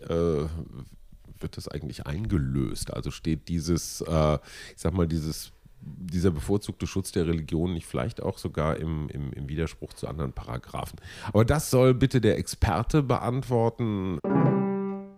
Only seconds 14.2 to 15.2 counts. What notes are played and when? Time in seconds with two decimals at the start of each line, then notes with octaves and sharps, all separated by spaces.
14.24 G3
14.30 C#3
14.35 E3
14.40 C3
14.46 G3